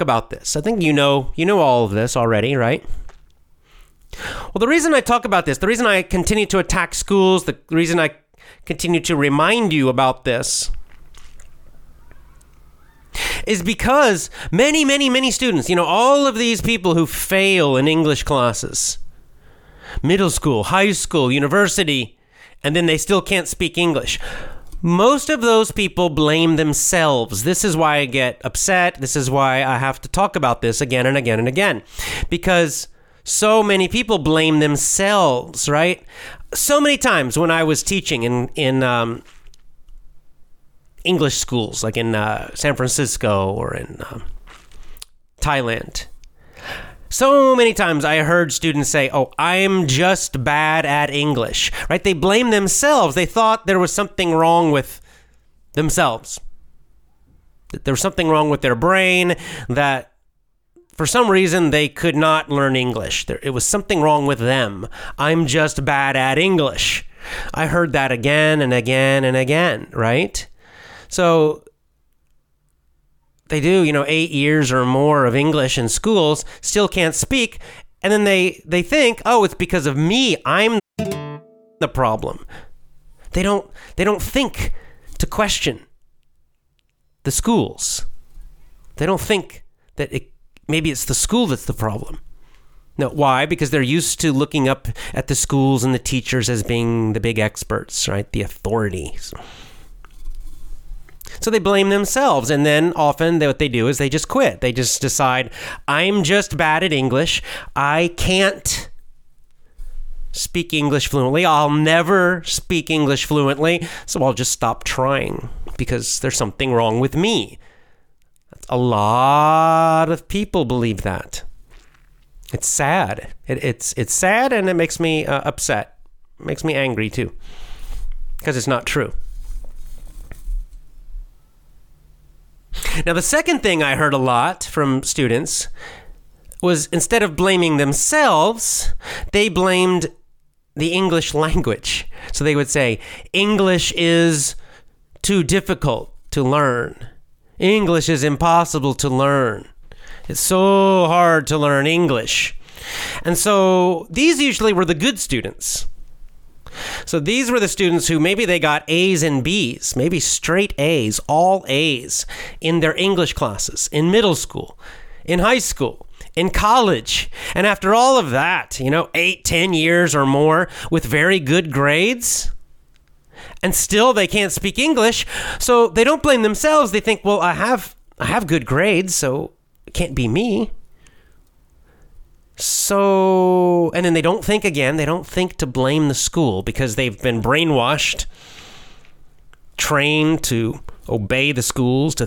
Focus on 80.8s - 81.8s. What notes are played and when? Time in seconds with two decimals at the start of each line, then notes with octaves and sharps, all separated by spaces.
80.99 A3
81.05 G3
81.11 D3